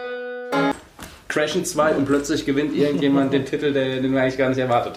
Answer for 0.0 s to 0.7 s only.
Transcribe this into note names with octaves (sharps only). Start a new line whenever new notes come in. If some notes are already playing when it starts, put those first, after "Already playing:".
Already playing: B3
E3 G#3 C#4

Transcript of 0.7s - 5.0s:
crashen zwei und plötzlich gewinnt irgendjemand den Titel, den, den, du eigentlich gar nicht erwartet